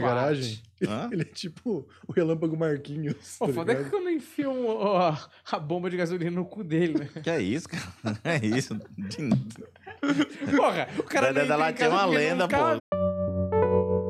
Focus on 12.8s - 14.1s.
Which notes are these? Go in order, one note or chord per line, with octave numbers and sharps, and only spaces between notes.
F#2 F#3 D5
F#2 F#3
A4
F#2 F#3 B4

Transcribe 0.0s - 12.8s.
garagem? Hã? Ele é tipo o relâmpago Marquinhos. Pô, tá foda é que ligado? quando enfia um, ó, a bomba de gasolina no cu dele, né? Que é isso, cara? É isso. Porra, o cara não da entra lá tinha casa uma não lenda, pô.